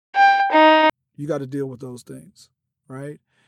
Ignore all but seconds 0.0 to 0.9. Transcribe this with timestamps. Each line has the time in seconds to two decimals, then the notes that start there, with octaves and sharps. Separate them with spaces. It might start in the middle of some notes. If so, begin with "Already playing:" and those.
0.16 G5
0.52 D#4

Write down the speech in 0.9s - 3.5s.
You got to deal with those things, right?